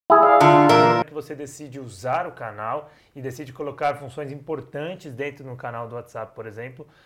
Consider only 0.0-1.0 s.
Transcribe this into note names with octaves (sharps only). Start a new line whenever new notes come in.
E4 G#4
D5 F5
D3 F4
A#2 E3 A#3 A#4 E5